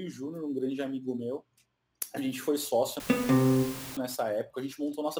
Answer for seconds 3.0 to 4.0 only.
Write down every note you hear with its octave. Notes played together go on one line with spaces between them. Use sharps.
B3
C3